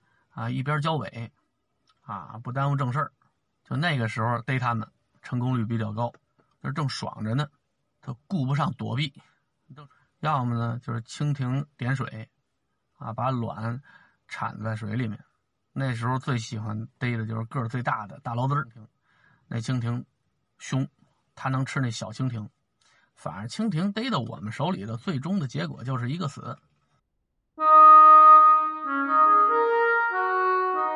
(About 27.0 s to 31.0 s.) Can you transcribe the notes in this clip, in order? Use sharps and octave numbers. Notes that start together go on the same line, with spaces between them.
D#4
C#4
D#4
G#4
A#4
F#4
D#4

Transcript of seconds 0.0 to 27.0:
啊一边交尾，啊不耽误正事儿。就那个时候逮它们成功率比较高，那正爽着呢，他顾不上躲避。要么呢就是蜻蜓点水，啊把卵产在水里面。那时候最喜欢逮的就是个儿最大的大捞子儿。那蜻蜓凶，它能吃那小蜻蜓。反正蜻蜓逮到我们手里的，最终的结果就是一个死，